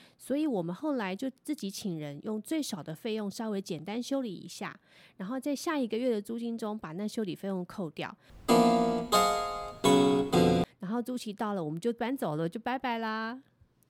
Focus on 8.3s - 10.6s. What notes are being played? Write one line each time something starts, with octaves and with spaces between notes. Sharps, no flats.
E3 F3 A#3 B3 D4
G#4 C5 D#5 F5 F#5 A5
B1 C#3 B4 C#6
F2 B2 D3 F3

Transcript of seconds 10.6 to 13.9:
然后租期到了我们就搬走了，就拜拜啦。